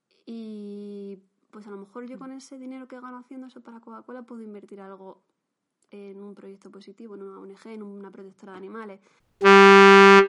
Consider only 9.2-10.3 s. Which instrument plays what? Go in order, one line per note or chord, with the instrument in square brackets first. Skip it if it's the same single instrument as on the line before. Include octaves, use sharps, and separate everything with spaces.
[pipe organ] G3